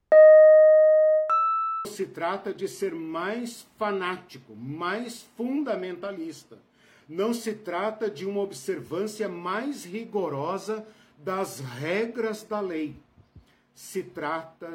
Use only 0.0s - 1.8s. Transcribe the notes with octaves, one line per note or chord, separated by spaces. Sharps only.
D#5
E6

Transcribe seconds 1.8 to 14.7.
se trata de ser mais fanático, mais fundamentalista, não se trata de uma observância mais rigorosa das regras da lei. Se trata